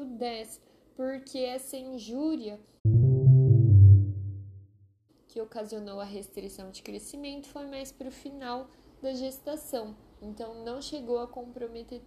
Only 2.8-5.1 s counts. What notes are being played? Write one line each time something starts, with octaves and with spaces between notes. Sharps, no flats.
A2
A#2
C3
C3
A2
G2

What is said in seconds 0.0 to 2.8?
10, porque essa injúria